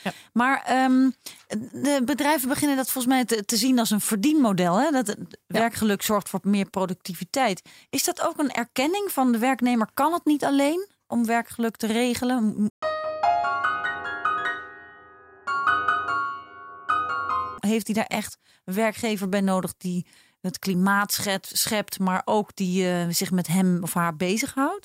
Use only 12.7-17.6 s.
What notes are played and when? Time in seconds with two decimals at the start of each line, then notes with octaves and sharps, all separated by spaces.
12.82 D#5
13.04 D#5
13.23 F5 G#5
13.44 C#6 F6
13.64 D#6 F#6
13.84 F#6 A#6
14.04 F6 G#6
14.25 D#6 F#6
14.38 G#6
14.45 F#6 A#6
15.47 C#6 F6
15.67 D#6 F#6
15.88 D#6 F#6
16.08 C#6 F6
16.89 D#6 F#6
17.09 C#6 F6
17.29 C6 D#6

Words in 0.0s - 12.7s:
Ja. Maar um, de bedrijven beginnen dat volgens mij te, te zien als een verdienmodel. Hè? Dat werkgeluk zorgt voor meer productiviteit. Is dat ook een erkenning van de werknemer? Kan het niet alleen om werkgeluk te regelen?